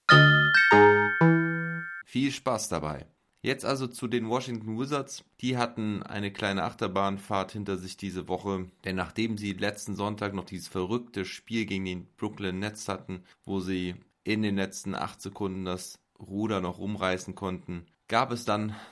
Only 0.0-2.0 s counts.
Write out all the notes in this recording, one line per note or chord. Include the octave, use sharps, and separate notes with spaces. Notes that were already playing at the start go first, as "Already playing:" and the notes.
D2 D#5 D#6 F6 A6 G7
G6 A#6 C#7 E7
G#2 G#4 A#5
E3